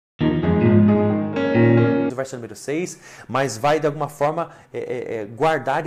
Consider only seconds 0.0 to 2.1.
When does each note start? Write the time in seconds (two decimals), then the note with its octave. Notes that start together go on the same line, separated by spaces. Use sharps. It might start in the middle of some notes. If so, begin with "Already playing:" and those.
0.21 D#2 D#3 F3
0.43 F2 G#3 D#4 G#4
0.61 A#2
0.65 G#2 F3
0.88 G#3 D#4 G#4
1.10 D#3
1.33 A#3 C#4
1.54 A#2 D#3
1.77 A#3 C#4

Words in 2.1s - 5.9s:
o verso número 6, mas vai de alguma forma é, é, guardar